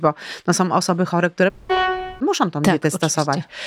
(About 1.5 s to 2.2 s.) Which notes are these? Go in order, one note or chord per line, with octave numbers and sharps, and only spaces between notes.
F#4